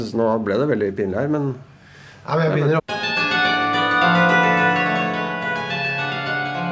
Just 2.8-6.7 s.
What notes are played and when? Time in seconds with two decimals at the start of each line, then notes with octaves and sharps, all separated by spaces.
2.88 G#3 G#5
3.03 A5
3.17 D4 G#5
3.31 F#5
3.44 A2 D5
3.73 B3 D5
3.91 F#5
4.01 F3 F5
4.15 B4
4.29 D3 B4
4.43 A4
4.57 D3 B4
4.76 C#5
4.85 A3
4.95 C#5
5.13 G#3 B4
5.41 C#3 B4
5.55 G#5
5.70 C#3 A5
5.85 G#5
5.98 D4 F#5
6.12 F5
6.26 G#3 F#5
6.45 G#5
6.54 F3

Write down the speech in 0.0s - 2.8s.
synes nå ble det veldig pinlig her, men Ja, men jeg begynner